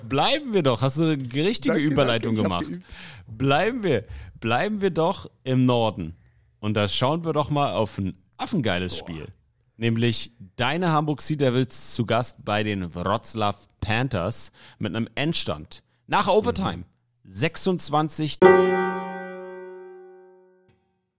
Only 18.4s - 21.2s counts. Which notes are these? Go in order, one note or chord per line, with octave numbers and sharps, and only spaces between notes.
F#3 G4